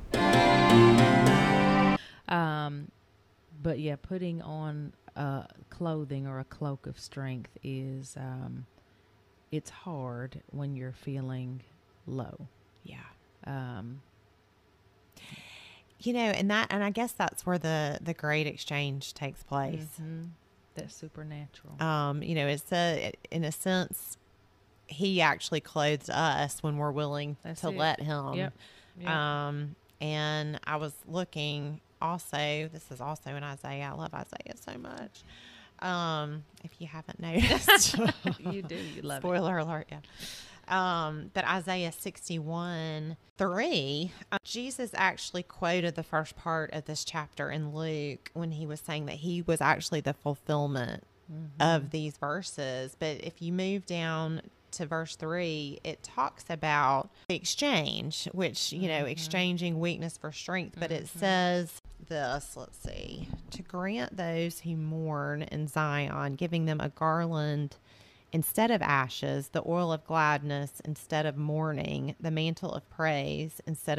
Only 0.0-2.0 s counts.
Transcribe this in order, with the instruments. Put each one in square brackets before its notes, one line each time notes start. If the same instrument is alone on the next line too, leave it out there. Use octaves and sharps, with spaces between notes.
[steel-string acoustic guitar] C3 [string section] G3 D4 F4
[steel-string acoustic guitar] C3
A#2
C3
[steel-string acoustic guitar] D3 [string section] G3 C4 G4